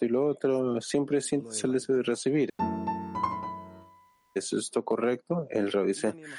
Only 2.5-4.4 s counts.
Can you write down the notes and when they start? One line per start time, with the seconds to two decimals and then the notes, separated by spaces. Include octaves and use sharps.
2.59 F#2 E3 A3 A5
2.87 A5
3.15 B5
3.23 C6
3.31 B5
3.43 B5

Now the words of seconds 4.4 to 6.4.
¿Es esto correcto? El rey dice,